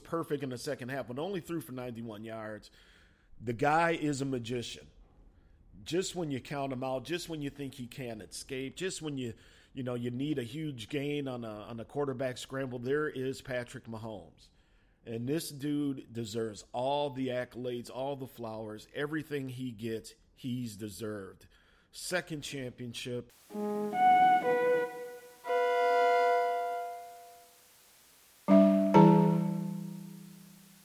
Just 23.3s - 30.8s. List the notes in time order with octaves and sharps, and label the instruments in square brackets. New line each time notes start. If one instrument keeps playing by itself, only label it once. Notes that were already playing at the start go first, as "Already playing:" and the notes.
[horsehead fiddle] G#3
F#5
B4
[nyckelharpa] B4 F5
[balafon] G3 D4 E5
E3 G3 E4 G#4 A5 A#5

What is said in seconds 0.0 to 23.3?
perfect in the second half, but only threw for 91 yards. The guy is a magician just when you count him out, just when you think he can't escape, just when you you know you need a huge gain on a on a quarterback scramble, there is Patrick Mahomes. And this dude deserves all the accolades, all the flowers, everything he gets, he's deserved. Second championship